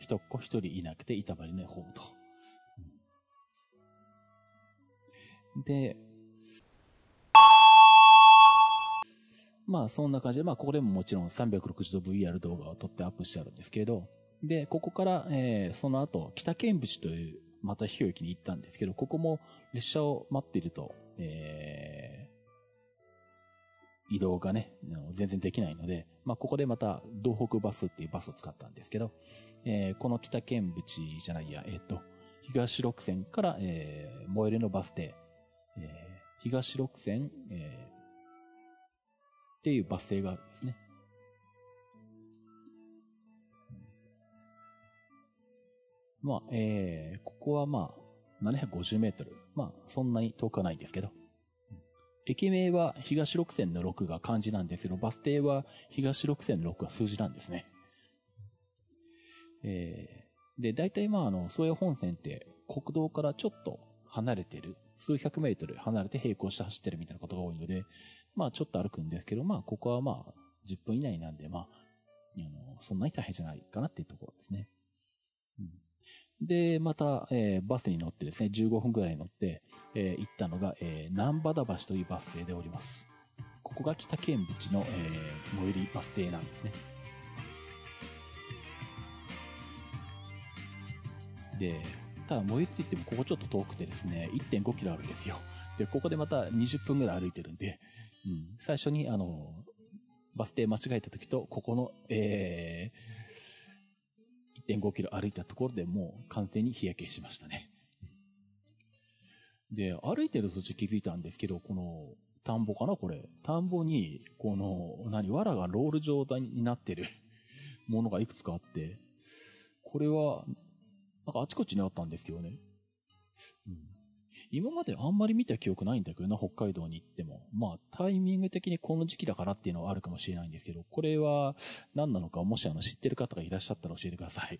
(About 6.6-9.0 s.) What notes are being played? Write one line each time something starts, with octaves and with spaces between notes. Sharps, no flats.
A5 C#6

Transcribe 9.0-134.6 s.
まあそんな感じで、まあここでももちろん360度 VR 動画を撮ってアップしてあるんですけど、で、ここから、えー、その後、北見淵という、また秘境駅に行ったんですけど、ここも列車を待っていると、えー移動がね、全然できないので、まあ、ここでまた、道北バスっていうバスを使ったんですけど、えー、この北県淵じゃないや、えっ、ー、と、東六線から、えー、最寄りのバス停、えー、東六線、えー、っていうバス停があるんですね。まあ、えー、ここはまあ、750メートル。まあ、そんなに遠くはないんですけど。駅名は東六線の6が漢字なんですけど、バス停は東六線の6が数字なんですね。えー、で、大体まああの、宗谷本線って国道からちょっと離れてる、数百メートル離れて並行して走ってるみたいなことが多いので、まあちょっと歩くんですけど、まあここはまあ 10分以内なんで、まあ、あの、そんなに大変じゃないかなっていうところですね。うん で、また、えー、バスに乗ってですね、15分くらい乗って、えー、行ったのが、えー、南波田橋というバス停でおります。ここが北県淵の、えー、最寄りバス停なんですね。で、ただ最寄りって言ってもここちょっと遠くてですね、1.5キロあるんですよ。で、ここでまた20分くらい歩いてるんで、うん、最初にあの、バス停間違えた時と、ここの、えー、1.5キロ歩いたところでもう完全に日焼けしましたね。で、歩いてる途中気づいたんですけど、この、田んぼかなこれ。田んぼに、この、何、藁がロール状態になってるものがいくつかあって、これは、なんかあちこちにあったんですけどね。うん、今まであんまり見た記憶ないんだけどな、北海道に行っても。まあ、タイミング的にこの時期だからっていうのはあるかもしれないんですけど、これは何なのか、もしあの知ってる方がいらっしゃったら教えてください。